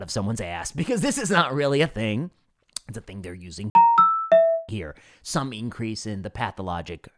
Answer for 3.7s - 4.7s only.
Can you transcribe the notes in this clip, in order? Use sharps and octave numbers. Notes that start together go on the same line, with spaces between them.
A#5
E6
E5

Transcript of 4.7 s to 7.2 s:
here. Some increase in the pathologic